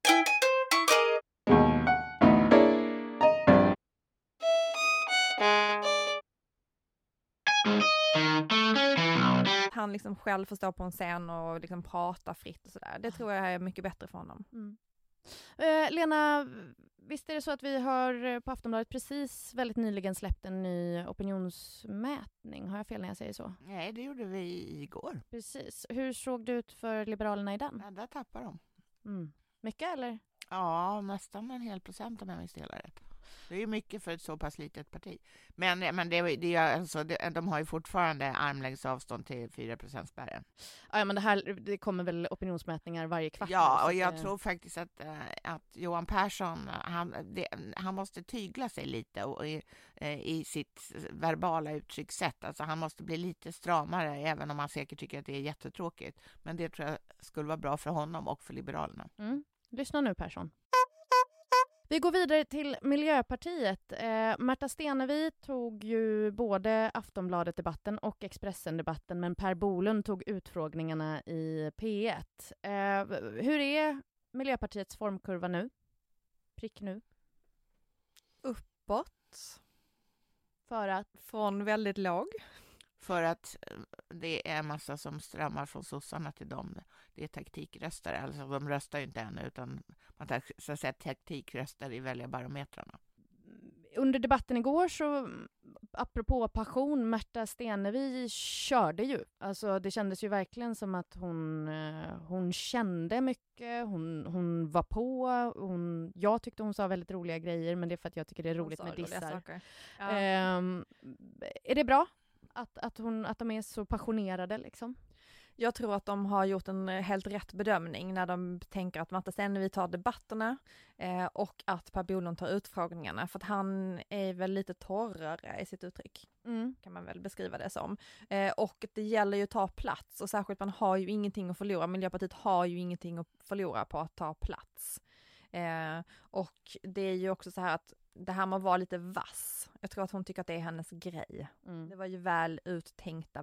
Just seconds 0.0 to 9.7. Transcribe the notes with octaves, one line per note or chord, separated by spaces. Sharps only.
E4 G5 G#5
G#5
C5
E4 C#6
G#4 A#4 D#5 D6
D#2 B2 G#3
F#5
A1 D2 B3 D#4
A#3 D4 E4 G#4 C#5 D5
D#5 A#5
A#1 G2 C4 D5
E5
D#6
F#5
G#3
D5
G#5
G#2
D#5
D#3
A3
C#4
E3
B1
G3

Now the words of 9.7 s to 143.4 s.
han liksom själv får stå på en scen och liksom prata fritt och sådär. Det tror jag är mycket bättre för honom. Mm. Eh, Lena, visst är det så att vi har eh, på Aftonbladet precis väldigt nyligen släppt en ny opinionsmätning? Har jag fel när jag säger så? Nej, det gjorde vi igår. Precis. Hur såg det ut för Liberalerna i den? Ja, där tappar de. Mm. Mycket eller? Ja, nästan en hel procent om jag minns det hela rätt. Det är ju mycket för ett så pass litet parti. Men, men det, det, alltså, det, de har ju fortfarande armlängds avstånd till 4 spärren. Ja, men det här det kommer väl opinionsmätningar varje kvart? Ja, och jag tror faktiskt att, eh, att Johan Persson, han, det, han måste tygla sig lite och, i, eh, i sitt verbala uttryckssätt. Alltså han måste bli lite stramare, även om han säkert tycker att det är jättetråkigt. Men det tror jag skulle vara bra för honom och för Liberalerna. Mm. Lyssna nu Persson. Vi går vidare till Miljöpartiet. Eh, Märta Stenevi tog ju både Aftonbladet-debatten och Expressen-debatten men Per Bolund tog utfrågningarna i P1. Eh, hur är Miljöpartiets formkurva nu? Prick nu. Uppåt. För att... Från väldigt låg. För att eh, det är en massa som strömmar från sossarna till dem. Det är taktikröstare, alltså de röstar ju inte ännu utan man tar så att säga taktikröster i väljarbarometrarna. Under debatten igår så, apropå passion, Märta Stenevi körde ju. Alltså det kändes ju verkligen som att hon, eh, hon kände mycket, hon, hon var på, hon, jag tyckte hon sa väldigt roliga grejer men det är för att jag tycker det är roligt med dissar. Ja. Ehm, är det bra att, att, hon, att de är så passionerade liksom? Jag tror att de har gjort en eh, helt rätt bedömning när de tänker att Märta Stenevi tar debatterna eh, och att Per Bolund tar utfrågningarna för att han är väl lite torrare i sitt uttryck Mm. kan man väl beskriva det som. Eh, och det gäller ju att ta plats och särskilt man har ju ingenting att förlora. Miljöpartiet har ju ingenting att förlora på att ta plats. Eh, och det är ju också så här att det här med att vara lite vass, jag tror att hon tycker att det är hennes grej. Mm. Det var ju väl uttänkta